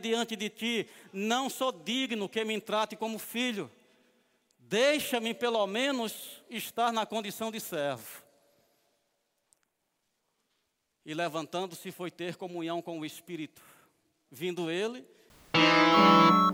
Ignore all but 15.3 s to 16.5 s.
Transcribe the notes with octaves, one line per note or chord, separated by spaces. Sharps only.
E3 D#4 C5
F#3 G#3 D4 C#6 E6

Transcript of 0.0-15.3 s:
diante de ti, não sou digno que me trate como filho. Deixa-me pelo menos estar na condição de servo. E levantando-se, foi ter comunhão com o Espírito. Vindo ele